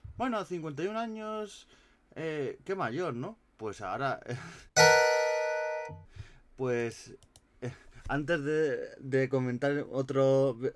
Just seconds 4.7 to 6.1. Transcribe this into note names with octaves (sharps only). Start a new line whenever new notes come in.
A#4 B4 D#5 F#5 A5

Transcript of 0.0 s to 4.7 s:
bueno, 51 años, eh, qué mayor, ¿no? Pues ahora,